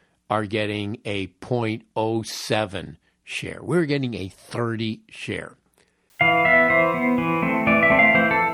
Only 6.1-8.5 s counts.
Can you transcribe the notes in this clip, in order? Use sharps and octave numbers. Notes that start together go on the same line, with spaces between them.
E3 F5
B3 E5
E3 C5
B3
E3
A3 C4
E3 D5
E5
A3 C4
F5
E3 C5
A4